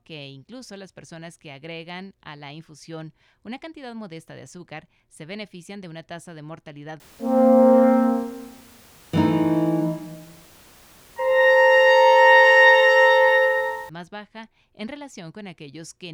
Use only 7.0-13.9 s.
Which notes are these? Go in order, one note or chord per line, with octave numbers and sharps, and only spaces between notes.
A#3 C4
E3 A3 D#4
A4 C5 A#5